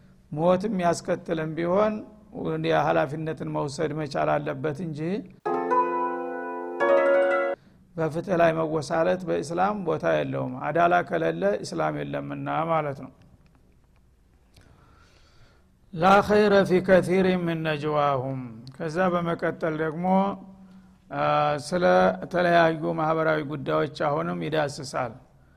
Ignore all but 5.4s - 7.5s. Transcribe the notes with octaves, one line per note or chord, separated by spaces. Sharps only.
F3 A3 C4 G#4
A4
B4
A#3 C#4 F4 C#5
D#5
E5
F5
F#5
F5
E5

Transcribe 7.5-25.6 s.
በፍትህ ላይ መወሳለት በእስላም ቦታ የለውም። አዳላ ከሌለ እስላም የለምና ማለት ነው። ላ ኸይረ ፊ ከቲር ምን ነጅዋሁም። ከዛ በመቀጠል ደግሞ ስለ ተለያዩ ማህበራዊ ጉዳዮች አሁንም ይዳስሳል።